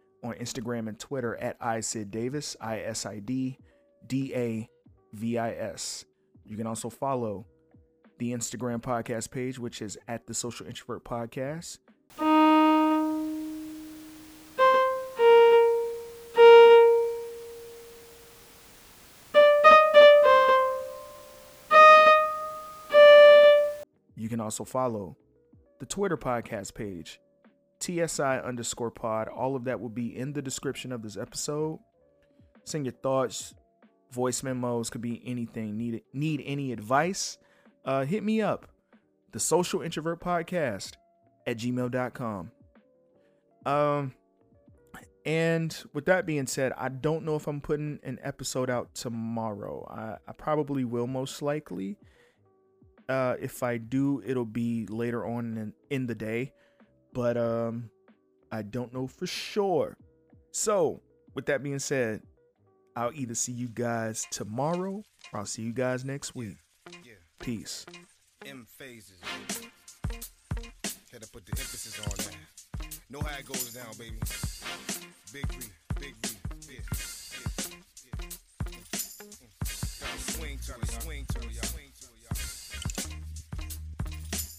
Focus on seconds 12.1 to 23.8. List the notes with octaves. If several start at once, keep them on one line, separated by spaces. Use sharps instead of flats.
D#4
C5
A#4
A#4
D5
D#5
D5
C5
D#5
D5